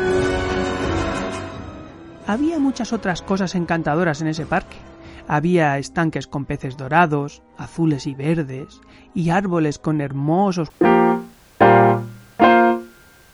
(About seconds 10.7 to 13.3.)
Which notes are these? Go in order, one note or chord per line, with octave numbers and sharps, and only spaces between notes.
F3 A#3 G4
A#2 G3 A#3 F4 C5
A#3 F4 C5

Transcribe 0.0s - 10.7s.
Había muchas otras cosas encantadoras en ese parque. Había estanques con peces dorados, azules y verdes, y árboles con hermosos